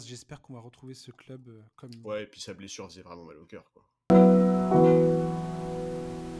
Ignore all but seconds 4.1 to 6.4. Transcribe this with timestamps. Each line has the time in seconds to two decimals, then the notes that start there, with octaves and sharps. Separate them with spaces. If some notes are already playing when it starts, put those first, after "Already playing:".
Already playing: F#3 B3 E4
4.71 E3 B3 F#4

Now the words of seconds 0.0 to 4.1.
J'espère qu'on va retrouver ce club comme. Ouais, et puis sa blessure faisait vraiment mal au cœur, quoi.